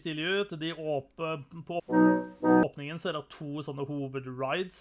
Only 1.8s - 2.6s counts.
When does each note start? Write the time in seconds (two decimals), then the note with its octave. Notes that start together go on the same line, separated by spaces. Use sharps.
1.87 B2 F#3 B3 D#4
2.42 B2 F#3 B3 D#4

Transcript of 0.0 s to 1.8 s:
stilig ut. På